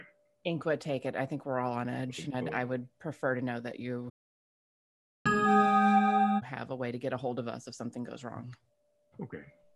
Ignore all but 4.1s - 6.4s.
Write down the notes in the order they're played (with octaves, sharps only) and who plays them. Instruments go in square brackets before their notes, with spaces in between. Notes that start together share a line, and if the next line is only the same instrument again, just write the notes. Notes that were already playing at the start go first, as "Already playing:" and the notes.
[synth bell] G#3 D#6
[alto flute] G5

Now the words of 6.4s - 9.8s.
have a way to get a hold of us if something goes wrong. okay.